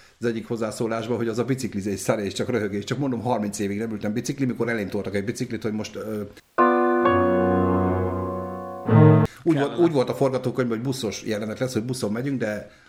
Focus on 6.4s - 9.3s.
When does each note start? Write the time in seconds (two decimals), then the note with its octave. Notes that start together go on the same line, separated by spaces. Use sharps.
6.58 B3 F4 D5
7.05 F#2 C#5
8.85 A2 D#3 A3